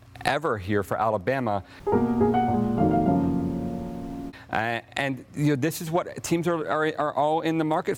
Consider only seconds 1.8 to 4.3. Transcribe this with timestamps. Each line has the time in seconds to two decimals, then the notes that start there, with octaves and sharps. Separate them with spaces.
1.87 G#4
1.92 B2 A#3 A#4
2.20 B2 A#3 G#4
2.34 F#5
2.48 A#2 G#3
2.77 F2 D#3 F#3 A#3 F5
2.91 F5
3.06 F#2 C#3 F3 A#3 F5